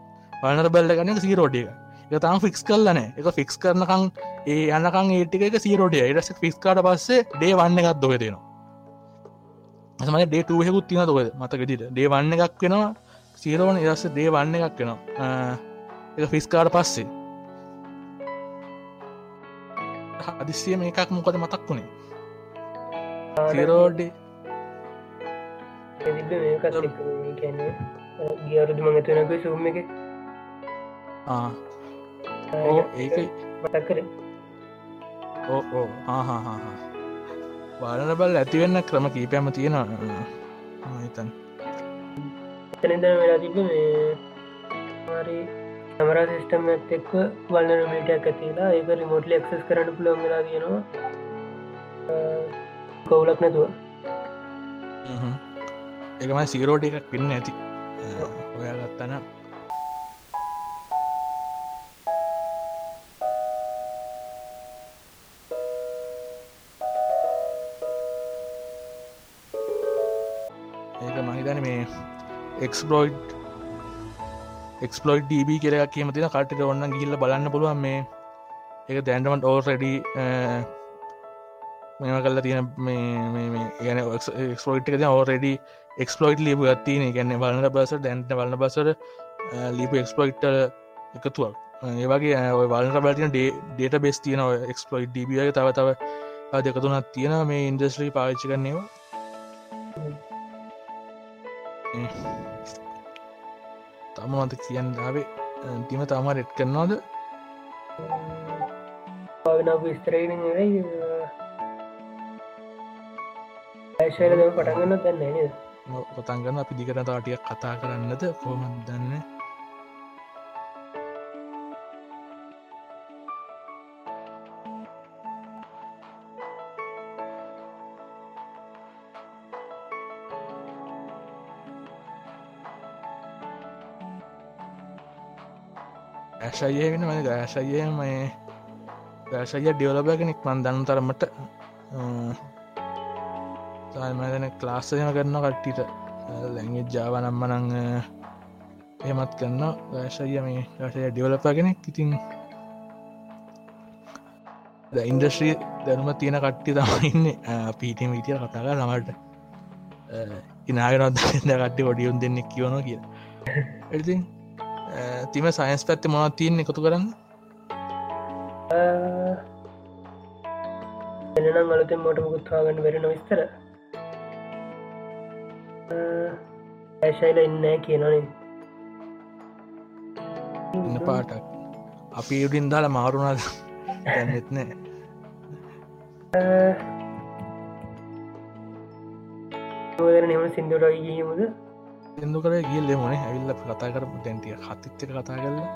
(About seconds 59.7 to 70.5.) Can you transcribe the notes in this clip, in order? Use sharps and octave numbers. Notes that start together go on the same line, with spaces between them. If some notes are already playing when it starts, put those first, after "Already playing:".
Already playing: F#5 A5
G#5 B5
F#5 A5
E5 G#5
D#5 F#5
B4 D#5
D#5 F#5
D#5 F#5
C#5 E5
B4 D#5
B4 D#5
A4 C#5
G#4 B4
A4 C#5
C#5 E5